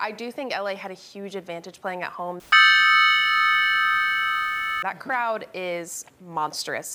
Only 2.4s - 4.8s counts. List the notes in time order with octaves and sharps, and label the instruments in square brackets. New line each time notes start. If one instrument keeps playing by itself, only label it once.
[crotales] D#6 E6 G6 A6 C#7 F#7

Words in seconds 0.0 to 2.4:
I do think LA had a huge advantage playing at home.